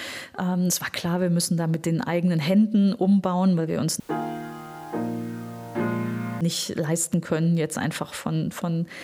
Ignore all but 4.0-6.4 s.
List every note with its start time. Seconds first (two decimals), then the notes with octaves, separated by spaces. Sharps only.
4.09 D#3 A#3 F4 G#4
4.93 A#2 F3 A#3 D#4
5.75 A#2 F3 G#3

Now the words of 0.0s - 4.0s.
Ähm, es war klar, wir müssen da mit den eigenen Händen umbauen, weil wir uns